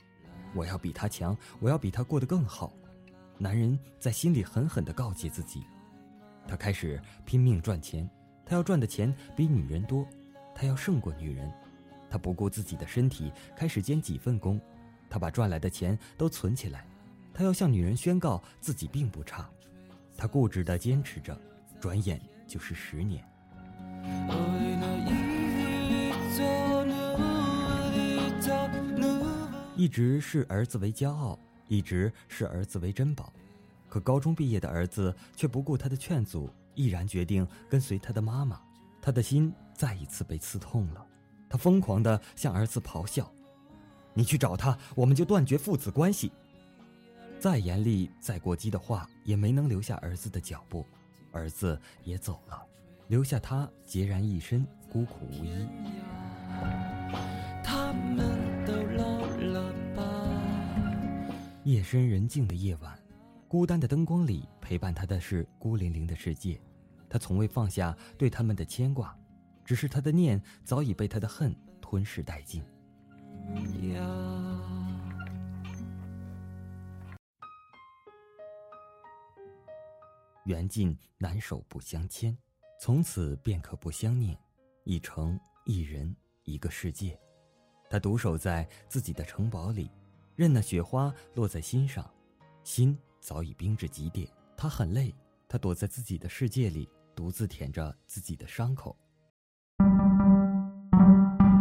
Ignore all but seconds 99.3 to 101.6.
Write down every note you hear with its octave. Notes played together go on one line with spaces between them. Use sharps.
G3
G3
G3
F#3
G3
G3